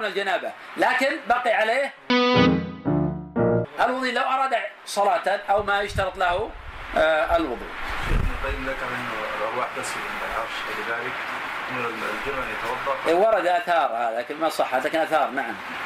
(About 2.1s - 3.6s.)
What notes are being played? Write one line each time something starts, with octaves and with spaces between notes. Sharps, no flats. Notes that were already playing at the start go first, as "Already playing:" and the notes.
Already playing: B3
F2 D#3 G#3
D2 D3 F3
B1 A#2 F3 A#3